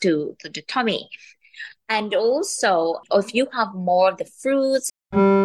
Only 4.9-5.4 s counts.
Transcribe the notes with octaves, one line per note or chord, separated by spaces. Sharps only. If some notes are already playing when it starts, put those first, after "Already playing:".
G3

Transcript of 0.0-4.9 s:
to, to the tummy. And also, if you have more of the fruits